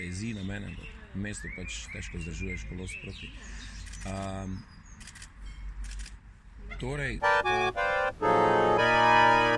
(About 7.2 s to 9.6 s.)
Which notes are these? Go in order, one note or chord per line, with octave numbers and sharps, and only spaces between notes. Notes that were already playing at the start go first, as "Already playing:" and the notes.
A#4 B4 D5 G5 A5
A2 F#4 G#5 D6
B4 C5 D5 F5 G5
A#2 F3 F#3 D#4 G#4 A4
A#2 D#4 A#4 D5 G#5 B5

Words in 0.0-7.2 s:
jezi na mene, v mestu pač težko zdržuješ kolo sproti. Um, torej,